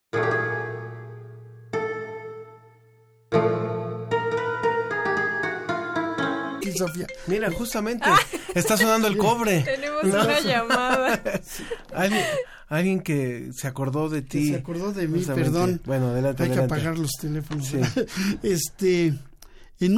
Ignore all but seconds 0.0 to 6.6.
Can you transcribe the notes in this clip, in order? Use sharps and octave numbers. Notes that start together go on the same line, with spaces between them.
A#2 F#3 A3 G#4
G4
G#4
A4
A#2 F3 A3
A#4
A#4
B4
A#4
G#4
G4
G#4
F#4
F4
E4
C4 C#4